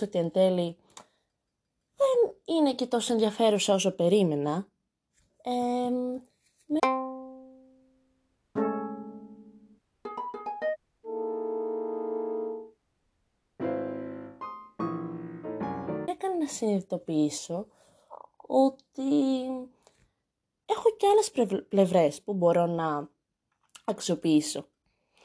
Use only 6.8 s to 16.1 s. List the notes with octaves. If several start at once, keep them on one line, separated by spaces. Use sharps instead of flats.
C4
G#3 A3 C#4 A4
G#4
B5
G#4
G#5
D#5
A#3 D#4 E4 G#4 A4
G#1 C4 E4 B4 C5 F5
C6 D#6
A#1 E3 E4 C#6 D#6
A2 A3 D#4
C2 F#2 G#5
D#3 F#3 A3 D5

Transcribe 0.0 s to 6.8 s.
ότι εν τέλει δεν είναι και τόσο ενδιαφέρουσα όσο περίμενα, ε, με